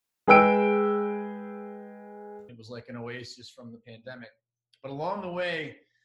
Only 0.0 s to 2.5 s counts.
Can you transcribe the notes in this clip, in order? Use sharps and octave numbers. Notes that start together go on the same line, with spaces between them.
G#3 G#4 B4 G5 E6 D7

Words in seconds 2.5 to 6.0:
It was like an oasis from the pandemic. But along the way,